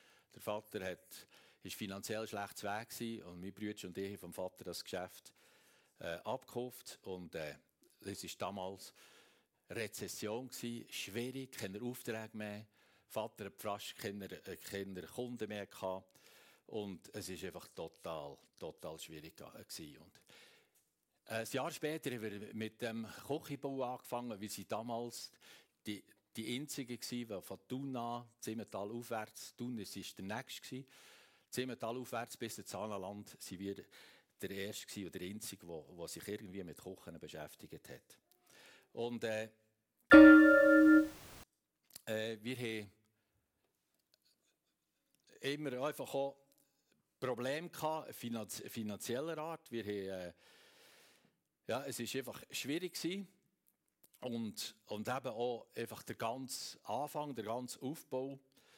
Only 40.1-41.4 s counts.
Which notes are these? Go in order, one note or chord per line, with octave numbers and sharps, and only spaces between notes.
D#4 C#5 D5 F6 A6